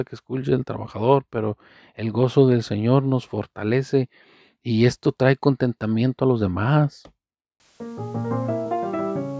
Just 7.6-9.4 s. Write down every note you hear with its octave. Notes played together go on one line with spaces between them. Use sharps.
A#3 A#4
A#2 G#4
A#2 A#3 A#4
A#4
A#2 C4 C5
A#3 E4 E5
A#3
F4 F5
G3
E4 E5
G3
C#3 C#4 C#5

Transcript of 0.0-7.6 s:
que escuche el trabajador, pero el gozo del Señor nos fortalece y esto trae contentamiento a los demás,